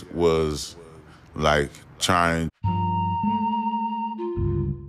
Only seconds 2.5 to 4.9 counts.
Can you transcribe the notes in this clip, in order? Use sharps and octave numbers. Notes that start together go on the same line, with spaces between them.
G2 F3 A#5
G#3 A3
F4
G1 C#2 G2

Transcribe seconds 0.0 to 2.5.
was like trying